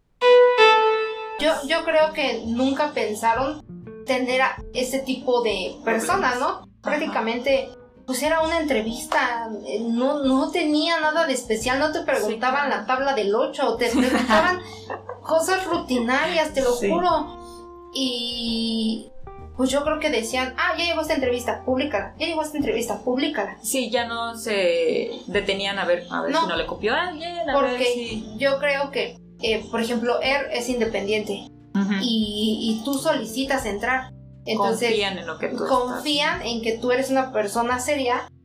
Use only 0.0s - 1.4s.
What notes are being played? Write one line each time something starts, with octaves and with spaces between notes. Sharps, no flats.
B4
A4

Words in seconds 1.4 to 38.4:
Sí, yo, yo creo que nunca pensaron tener a ese tipo de personas, ¿no? Prácticamente, pues era una entrevista, eh, no, no tenía nada de especial, no te preguntaban claro. la tabla del 8, te preguntaban cosas rutinarias, te lo Sí. juro. Y pues yo creo que decían, ah, ya llegó esta entrevista, públicala, ya llegó esta entrevista, públicala. Sí, ya no se detenían a ver, a ver No. si no le copió a alguien, a ver Porque si... yo creo que, eh, por ejemplo, Air es independiente y, y tú solicitas entrar. Entonces, confían en lo que tú confían en que tú eres una persona seria